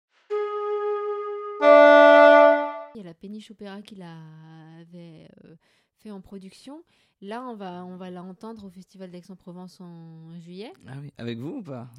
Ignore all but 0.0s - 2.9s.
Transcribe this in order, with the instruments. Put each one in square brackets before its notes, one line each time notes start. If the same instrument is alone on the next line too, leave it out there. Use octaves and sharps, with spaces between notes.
[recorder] G#4
[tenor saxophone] D4 [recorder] E5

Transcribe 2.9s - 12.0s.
y a la Péniche Opéra qui l'avait euh, fait en production. Là, on va, on va la entendre au Festival d'Aix-en-Provence en juillet. Ah oui, avec vous ou pas?